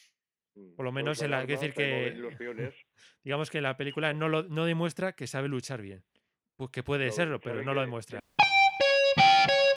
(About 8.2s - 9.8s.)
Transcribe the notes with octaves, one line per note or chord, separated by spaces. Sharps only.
G5 G#5
C#5
F3 G5
C#5